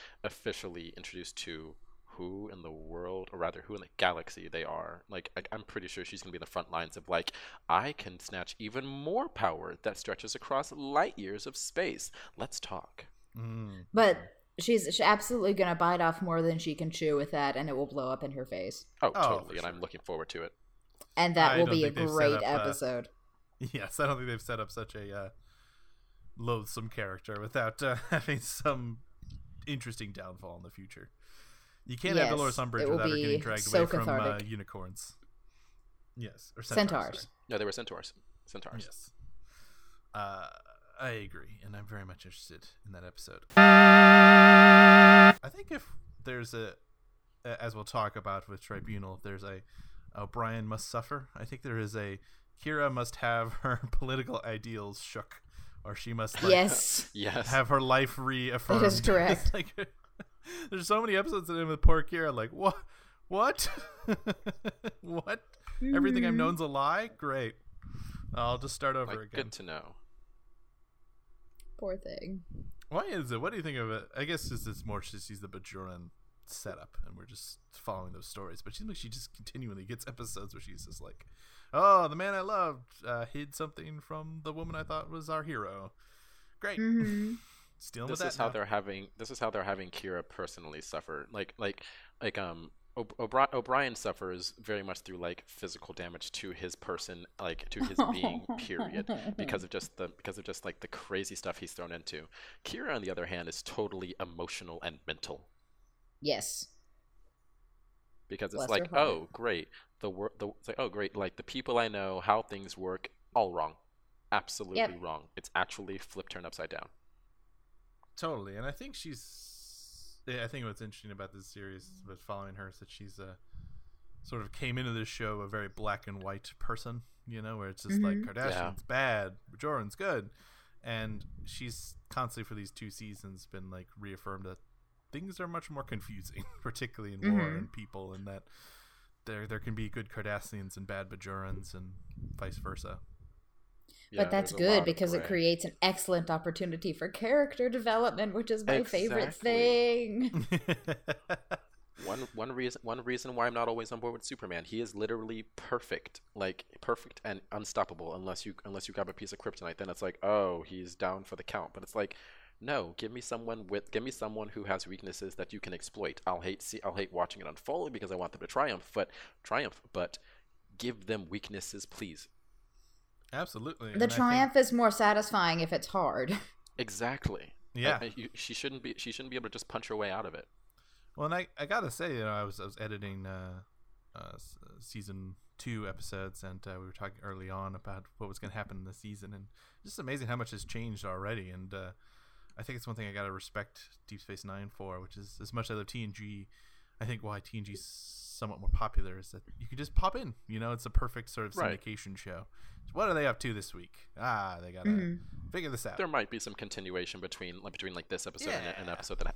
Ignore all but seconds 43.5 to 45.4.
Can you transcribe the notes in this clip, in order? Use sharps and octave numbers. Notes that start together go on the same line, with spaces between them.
G3 D#5 F5 A5